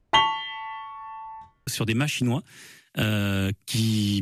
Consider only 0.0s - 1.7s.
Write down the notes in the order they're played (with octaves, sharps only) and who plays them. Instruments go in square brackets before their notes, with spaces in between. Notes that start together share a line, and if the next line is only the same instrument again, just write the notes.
[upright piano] A5 C#6 B6 F7 G7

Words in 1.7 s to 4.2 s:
sur des machinois. Euh, qui